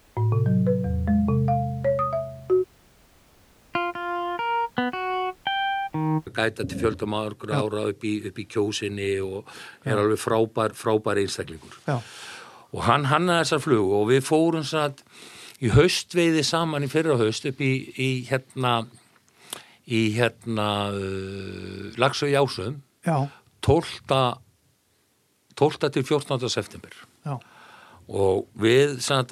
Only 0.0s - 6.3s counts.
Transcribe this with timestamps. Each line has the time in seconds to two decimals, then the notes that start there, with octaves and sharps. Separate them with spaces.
0.17 A2
0.32 C3
0.46 F#3
0.67 B4
0.84 E2
1.08 G#3
1.28 C3
1.48 F5
1.84 C#5
1.99 D#6
2.13 E5
2.50 F#4
3.75 F4
3.95 F4
4.39 A#4
4.78 B3
4.93 F#4
5.47 G5
5.94 D#3